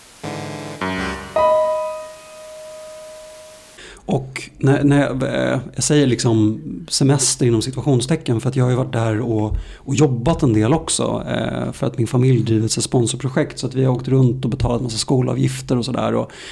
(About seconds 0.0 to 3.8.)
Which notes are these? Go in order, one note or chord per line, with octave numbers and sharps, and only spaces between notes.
G#2 D3 E3
F#2
C#2 G3 F#4
D#5 B5